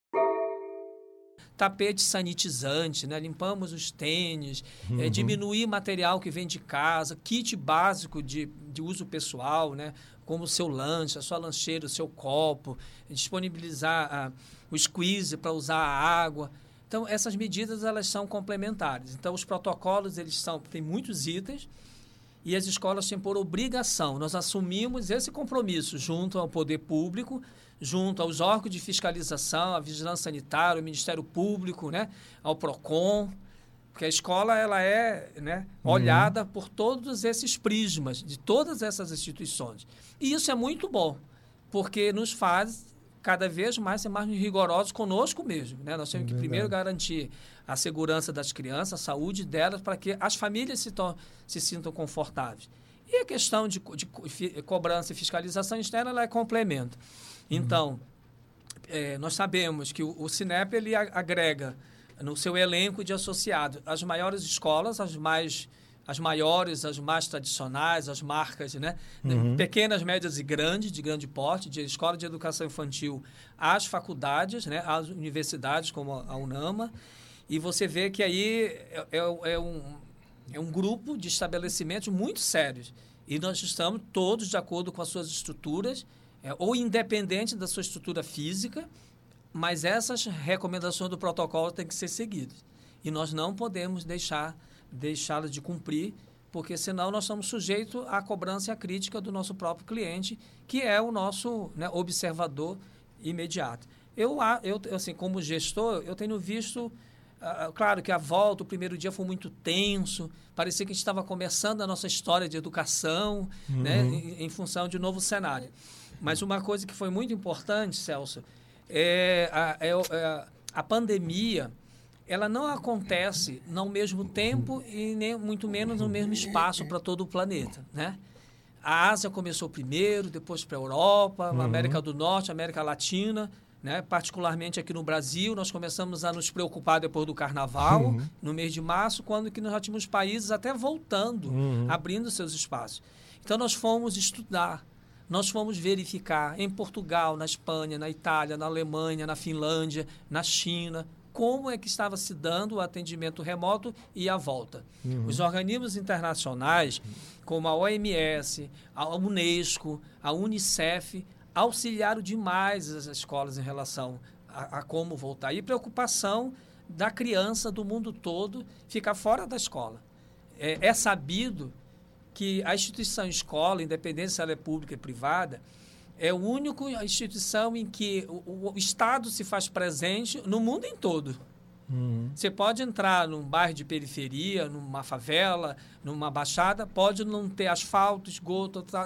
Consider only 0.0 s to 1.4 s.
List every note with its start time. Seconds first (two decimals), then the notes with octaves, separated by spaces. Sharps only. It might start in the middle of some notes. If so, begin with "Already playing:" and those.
0.14 E4 G4 A4 E5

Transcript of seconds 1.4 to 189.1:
tapete sanitizante, né, limpamos os tênis, é, uhum. é, diminuir material que vem de casa, kit básico de, de uso pessoal, né, como o seu lanche, a sua lancheira, o seu copo, disponibilizar a, o squeeze para usar a água. Então, essas medidas elas são complementares. Então, os protocolos eles são têm muitos itens e as escolas têm por obrigação. Nós assumimos esse compromisso junto ao poder público, junto aos órgãos de fiscalização, à vigilância sanitária, ao Ministério Público, né, ao Procon. Porque a escola ela é né, uhum. olhada por todos esses prismas, de todas essas instituições. E isso é muito bom, porque nos faz cada vez mais ser mais rigorosos conosco mesmo. Né? Nós temos que primeiro garantir a segurança das crianças, a saúde delas, para que as famílias se, se sintam confortáveis. E a questão de, de, de cobrança e fiscalização externa ela é complemento. Uhum. Então, uhum. é, nós sabemos que o, o Cinep ele agrega no seu elenco de associados as maiores escolas, as mais as maiores, as mais tradicionais, as marcas, né? Uhum. Pequenas, médias e grandes, de grande porte, de escola de educação infantil às faculdades, né? às universidades, como a UNAMA. E você vê que aí é, é, é um, é um grupo de estabelecimentos muito sérios. E nós estamos todos de acordo com as suas estruturas, é, ou independente da sua estrutura física, mas essas recomendações do protocolo têm que ser seguidas. E nós não podemos deixar deixá-las de cumprir, porque senão nós estamos sujeitos à cobrança e à crítica do nosso próprio cliente, que é o nosso né, observador imediato. Eu, eu, assim, como gestor, eu tenho visto Uh, claro que a volta, o primeiro dia foi muito tenso, parecia que a gente estava começando a nossa história de educação, né, uhum. né, em, em, função de um novo cenário. Mas uma coisa que foi muito importante, Celso, é a, é, é a pandemia ela não acontece no mesmo tempo e nem muito menos no mesmo espaço para todo o planeta, né? A Ásia começou primeiro, depois para a Europa, uhum. América do Norte, América Latina. Né? Particularmente aqui no Brasil, nós começamos a nos preocupar depois do Carnaval, uhum. no mês de março, quando que nós já tínhamos países até voltando, uhum. abrindo seus espaços. Então nós fomos estudar, nós fomos verificar em Portugal, na Espanha, na Itália, na Alemanha, na Finlândia, na China, como é que estava se dando o atendimento remoto e a volta. Uhum. Os organismos internacionais, como a OMS, a Unesco, a Unicef, auxiliaram demais as escolas em relação a, a como voltar. E preocupação da criança do mundo todo ficar fora da escola. É, é sabido que a instituição escola, independente se ela é pública ou privada, é a única instituição em que o, o Estado se faz presente no mundo em todo. Uhum. Você pode entrar num bairro de periferia, numa favela, numa baixada, pode não ter asfalto, esgoto,